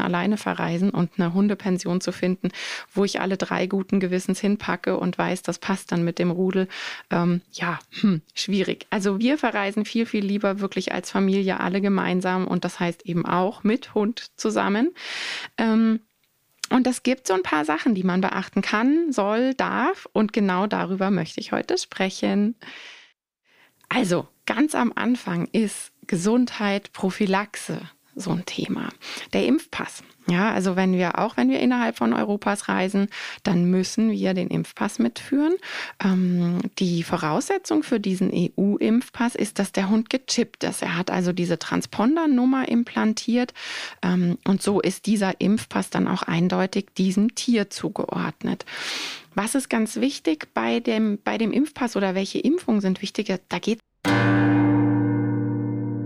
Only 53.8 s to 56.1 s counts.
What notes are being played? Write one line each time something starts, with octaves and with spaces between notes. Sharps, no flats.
G2 A#2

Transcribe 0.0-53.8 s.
alleine verreisen und eine Hundepension zu finden, wo ich alle drei guten Gewissens hinpacke und weiß, das passt dann mit dem Rudel. Ähm, ja, hm, schwierig. Also wir verreisen viel, viel lieber wirklich als Familie alle gemeinsam und das heißt eben auch mit Hund zusammen. Ähm, und es gibt so ein paar Sachen, die man beachten kann, soll, darf. Und genau darüber möchte ich heute sprechen. Also, ganz am Anfang ist Gesundheit, Prophylaxe so ein Thema. Der Impfpass. Ja, also wenn wir auch, wenn wir innerhalb von Europas reisen, dann müssen wir den Impfpass mitführen. Ähm, die Voraussetzung für diesen EU-Impfpass ist, dass der Hund gechippt ist. Er hat also diese Transpondernummer implantiert ähm, und so ist dieser Impfpass dann auch eindeutig diesem Tier zugeordnet. Was ist ganz wichtig bei dem, bei dem Impfpass oder welche Impfungen sind wichtig? Da geht